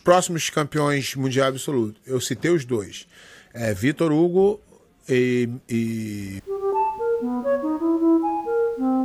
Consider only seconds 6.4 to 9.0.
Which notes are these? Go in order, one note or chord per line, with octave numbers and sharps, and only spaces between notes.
G4
G4
A5
A#4
B3
C#5
D#4
E4
E4
G#5
A#4
C4